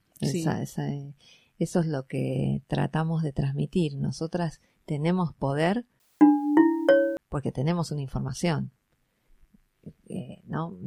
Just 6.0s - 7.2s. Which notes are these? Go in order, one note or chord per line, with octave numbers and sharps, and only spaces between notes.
D4
E4
C#5